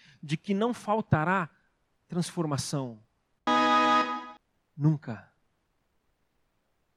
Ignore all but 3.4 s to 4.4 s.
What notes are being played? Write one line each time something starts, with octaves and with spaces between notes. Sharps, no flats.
B3 D#4 G#5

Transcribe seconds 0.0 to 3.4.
de que não faltará transformação,